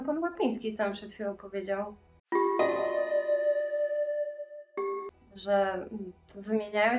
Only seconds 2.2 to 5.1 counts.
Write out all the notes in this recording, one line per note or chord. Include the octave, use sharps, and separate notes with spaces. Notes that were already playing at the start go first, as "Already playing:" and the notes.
F4 G4
F#4 D5 D#5
G4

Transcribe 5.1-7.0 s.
że wymieniają